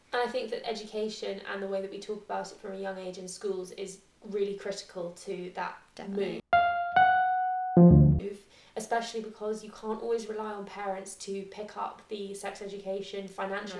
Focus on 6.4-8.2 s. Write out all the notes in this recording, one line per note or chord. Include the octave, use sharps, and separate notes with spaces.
F5
F#5
F3
D2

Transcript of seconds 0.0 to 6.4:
And I think that education and the way that we talk about it from a young age in schools is really critical to that Definitely.